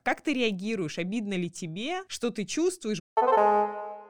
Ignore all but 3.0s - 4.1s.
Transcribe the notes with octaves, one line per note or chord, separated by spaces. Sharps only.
A4
B3
C5
A4
G#3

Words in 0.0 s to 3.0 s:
Как ты реагируешь? Обидно ли тебе? Что ты чувствуешь?